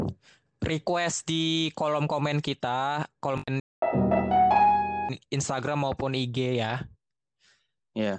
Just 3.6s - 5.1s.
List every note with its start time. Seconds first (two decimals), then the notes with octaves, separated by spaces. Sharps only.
3.82 E5
3.93 E2 B2 G3 A#3 D#5
4.11 E5
4.31 F#5
4.51 G#5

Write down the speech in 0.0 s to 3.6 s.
request di kolom komen kita kolom